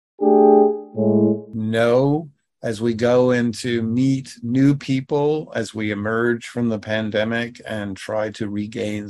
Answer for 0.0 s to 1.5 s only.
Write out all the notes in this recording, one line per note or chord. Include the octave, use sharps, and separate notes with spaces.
A3 D4 G4 G#4
A2 G#3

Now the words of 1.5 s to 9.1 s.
know as we go into meet new people as we emerge from the pandemic and try to regain